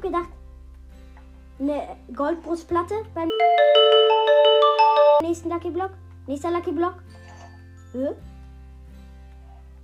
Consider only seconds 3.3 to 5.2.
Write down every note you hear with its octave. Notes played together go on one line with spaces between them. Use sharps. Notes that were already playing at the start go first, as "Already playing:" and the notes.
Already playing: A4
F5
D5
A4
A4
A5
D5
A4
D6
A5
D5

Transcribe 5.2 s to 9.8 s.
nächsten Lucky Block. Nächster Lucky Block. Hä?